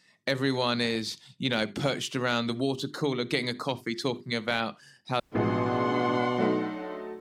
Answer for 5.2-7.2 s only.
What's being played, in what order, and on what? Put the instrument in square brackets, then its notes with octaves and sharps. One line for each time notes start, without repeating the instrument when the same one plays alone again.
[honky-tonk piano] A1 F3 G#3 [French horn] B2 [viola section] D4 F#5 C6
[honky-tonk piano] F#3 A3 D#4